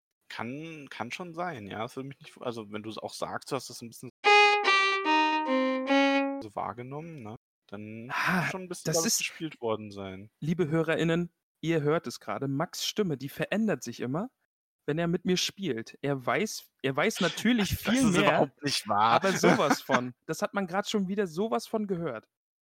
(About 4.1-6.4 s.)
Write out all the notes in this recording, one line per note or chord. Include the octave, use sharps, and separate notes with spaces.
G#4
G4
D#4
C4
C#4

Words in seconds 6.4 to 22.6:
so wahrgenommen, ne? Dann Ah, kann schon ein bisschen das ist- gespielt worden sein. liebe HörerInnen, ihr hört es gerade, Max Stimme, die verändert sich immer, wenn er mit mir spielt. Er weiß, er weiß natürlich Das viel ist mehr, überhaupt nicht wahr. aber sowas von. Das hat man gerade schon wieder sowas von gehört.